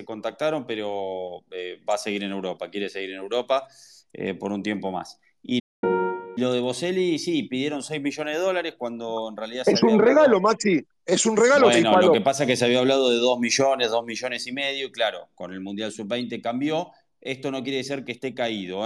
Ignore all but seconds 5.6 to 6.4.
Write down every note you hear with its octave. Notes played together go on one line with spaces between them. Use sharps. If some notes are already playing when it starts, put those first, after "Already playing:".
F#3 A#4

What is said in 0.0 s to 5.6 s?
contactaron, pero eh, va a seguir en Europa, quiere seguir en Europa eh, por un tiempo más. Y